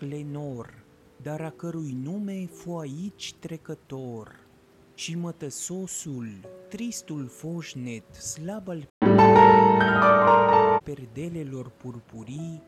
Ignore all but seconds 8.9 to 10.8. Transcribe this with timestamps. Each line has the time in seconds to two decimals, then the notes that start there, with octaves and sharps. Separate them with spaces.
9.02 A2 G3
9.18 A4 A5
9.36 A#4 A#5
9.81 G6
9.88 F6
9.96 D#6
10.02 D5 D6
10.22 C6
10.27 A#4 A#5
10.49 A#5
10.52 A4 A5